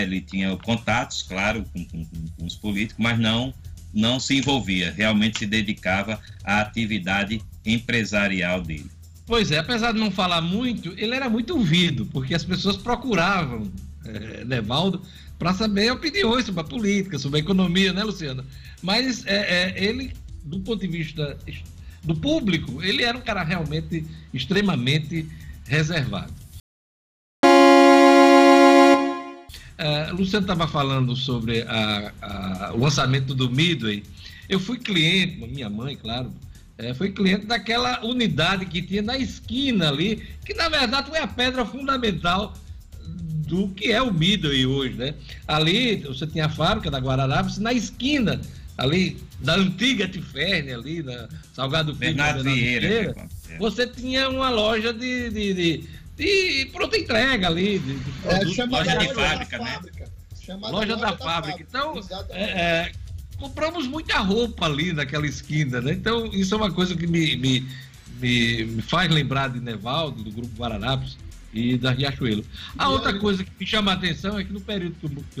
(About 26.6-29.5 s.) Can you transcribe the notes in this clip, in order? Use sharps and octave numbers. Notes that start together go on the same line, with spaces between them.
C#4 F4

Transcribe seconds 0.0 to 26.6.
Ele tinha contatos, claro, com, com, com os políticos, mas não, não se envolvia, realmente se dedicava à atividade empresarial dele. Pois é, apesar de não falar muito, ele era muito ouvido, porque as pessoas procuravam é, Nevaldo para saber opiniões sobre a política, sobre a economia, né, Luciana? Mas é, é, ele, do ponto de vista do público, ele era um cara realmente extremamente reservado.